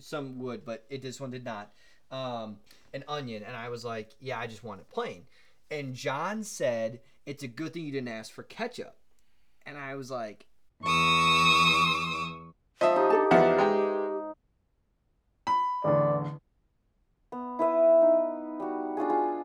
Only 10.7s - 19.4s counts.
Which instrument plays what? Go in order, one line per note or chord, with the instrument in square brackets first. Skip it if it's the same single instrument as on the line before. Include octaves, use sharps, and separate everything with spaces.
[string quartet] E2 C#6 D#6 E6
[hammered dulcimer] F3 [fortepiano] D#5 E5
[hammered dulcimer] D#4 [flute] G4
[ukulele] D4 A4 A5
[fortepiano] E2 F3 F#5 [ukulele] B4 D5 E5
[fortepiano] G#3 G5 A#5
[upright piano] B5
[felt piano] A1 E2 D3 [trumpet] D5
[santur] B3
E4 B4 E5 D#6
D#4
G3 F#4
D4 F4 F#4 G#4
F4 G#4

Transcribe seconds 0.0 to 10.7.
some would, but it this one did not. Um, an onion, and I was like, yeah, I just want it plain. And John said it's a good thing you didn't ask for ketchup, and I was like,